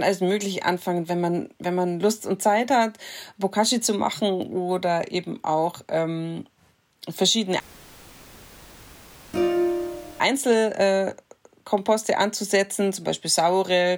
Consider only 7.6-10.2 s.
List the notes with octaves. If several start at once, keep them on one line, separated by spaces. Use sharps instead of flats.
D#4 F4 D5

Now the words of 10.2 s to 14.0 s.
Einzelkomposte äh, anzusetzen, zum Beispiel saure